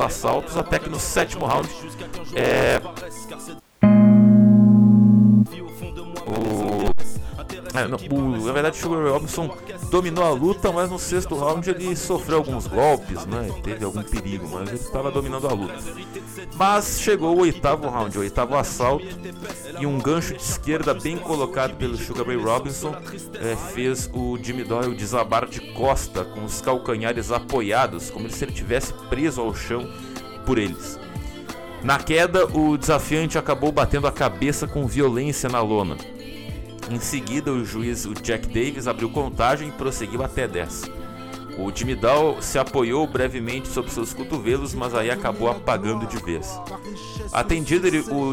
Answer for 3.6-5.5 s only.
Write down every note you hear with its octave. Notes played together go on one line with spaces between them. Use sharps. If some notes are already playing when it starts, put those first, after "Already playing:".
A#2 G#3 D#5